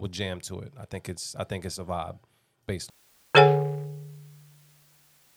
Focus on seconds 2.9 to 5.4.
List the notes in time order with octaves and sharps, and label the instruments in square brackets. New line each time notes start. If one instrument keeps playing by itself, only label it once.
[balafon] D3 G#4 A4 C#5 F#5 G#5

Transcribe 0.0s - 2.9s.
would jam to it. I think it's I think it's a vibe based